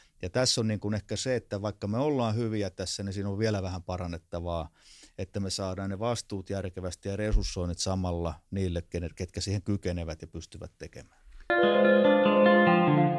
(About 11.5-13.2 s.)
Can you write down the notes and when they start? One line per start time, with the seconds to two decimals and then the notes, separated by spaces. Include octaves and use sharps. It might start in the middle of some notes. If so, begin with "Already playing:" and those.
Already playing: F4 D5
11.58 G#3 B4
11.74 C5
11.85 F4 C5
12.04 D4 C5
12.25 G#3
12.36 C5
12.46 F4
12.67 F3 G5
12.87 D3
12.98 F5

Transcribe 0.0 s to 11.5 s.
Ja tässä on niin kuin ehkä se, että vaikka me ollaan hyviä tässä, niin siinä on vielä vähän parannettavaa, että me saadaan ne vastuut järkevästi ja resurssoinnit samalla niille, ketkä siihen kykenevät ja pystyvät tekemään.